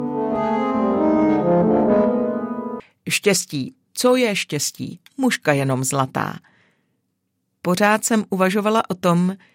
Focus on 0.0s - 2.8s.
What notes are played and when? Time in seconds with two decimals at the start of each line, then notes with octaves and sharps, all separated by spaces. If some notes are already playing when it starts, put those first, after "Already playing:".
Already playing: D3 B3
0.09 A3
0.30 A#3 G#4
0.53 C4
0.74 G3 A3
0.90 A#3
0.96 A3 D#4
1.17 D3 G#3
1.39 F3
1.61 D3 A3
1.75 A#3
1.82 G#3
1.89 B3